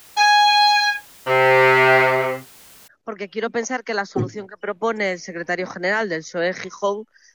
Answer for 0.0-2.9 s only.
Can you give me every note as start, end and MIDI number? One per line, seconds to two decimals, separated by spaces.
0.17 0.91 80
1.27 2.34 48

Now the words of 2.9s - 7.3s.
porque quiero pensar que la solución que propone el secretario general del PSOE Gijón